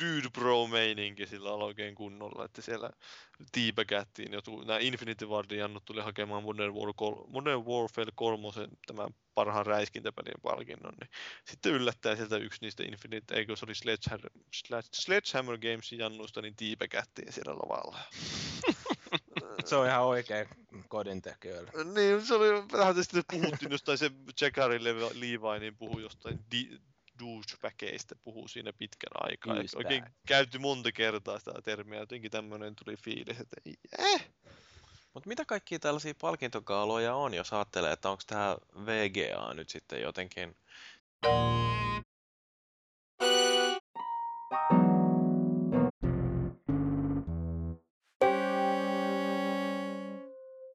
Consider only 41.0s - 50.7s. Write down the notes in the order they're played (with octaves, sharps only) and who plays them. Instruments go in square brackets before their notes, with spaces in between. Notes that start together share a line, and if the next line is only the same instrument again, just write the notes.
[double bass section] A#1 D#2 A#2 [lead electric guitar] G#3 [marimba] A#4 D5 F#5
[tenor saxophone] B3 [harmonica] F#4 G4 [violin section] F#6
[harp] A#5 B5
D#5 G5 A#5 C#6 D#6 E6
E3 F#3 G#3 B3 D4 D#4
D#2 B2 E3 A#3
[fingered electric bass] F1 B1 C3 F3
G1 D3 C#4
E2
[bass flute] G3 [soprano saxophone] C#4 [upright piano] G4 [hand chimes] C5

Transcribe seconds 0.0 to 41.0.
Dude bro meininki sillä on oikein kunnolla, että siellä tiipäkättiin, joku, nämä Infinity Wardin jannut tuli hakemaan Modern, War, Modern Warfare 3 tämän parhaan räiskintäpelin palkinnon, niin sitten yllättäen sieltä yksi niistä Infinite, eikö se oli Sledgehammer, Sledgehammer Gamesin jannusta, niin tiipäkättiin siellä lavalla. se on ihan oikein kodintekijöille. Niin, se oli vähän sitten puhuttiin jostain se Jackarin Levi, niin puhui jostain di- puhuu siinä pitkän aikaa. Oikein käyty monta kertaa sitä termiä, jotenkin tämmöinen tuli fiilis, että eh. Mutta mitä kaikkia tällaisia palkintokaaloja on, jos ajattelee, että onko tämä VGA nyt sitten jotenkin